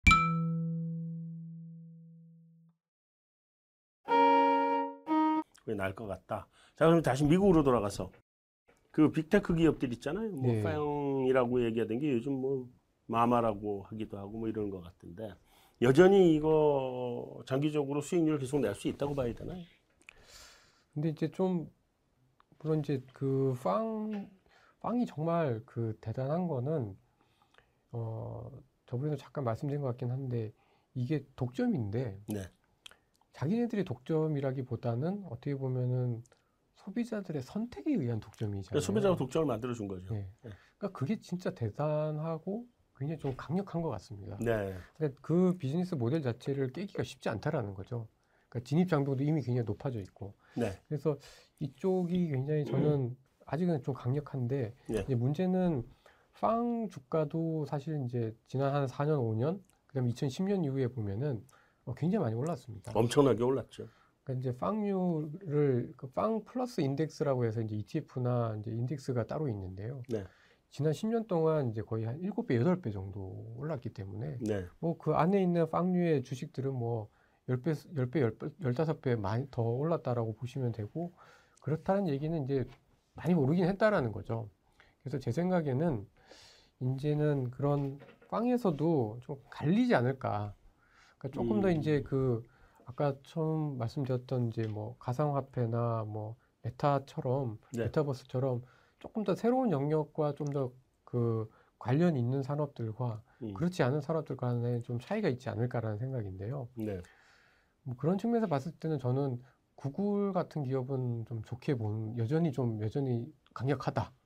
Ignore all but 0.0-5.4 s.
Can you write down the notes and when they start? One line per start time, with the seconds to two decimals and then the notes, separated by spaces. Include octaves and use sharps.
0.07 E3 E6 D7
4.08 C#4 A#4
5.08 D#4